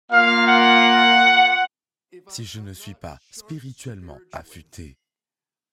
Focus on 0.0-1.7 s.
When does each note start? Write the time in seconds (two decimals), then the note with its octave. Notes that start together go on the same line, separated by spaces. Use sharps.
0.11 A#3 F4 F5
0.46 F#5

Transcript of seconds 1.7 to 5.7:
si je ne suis pas spirituellement affûté,